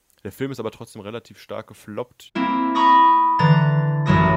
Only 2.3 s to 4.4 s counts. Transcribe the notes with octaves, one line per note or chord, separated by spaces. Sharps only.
A#3 C4 E4
A#5 B5 C#6 D#6 A#6
D3 E3 A#5 A6
A1 F#2 F#3 E4 D#6 A#6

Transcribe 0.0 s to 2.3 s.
Der Film ist aber trotzdem relativ stark gefloppt.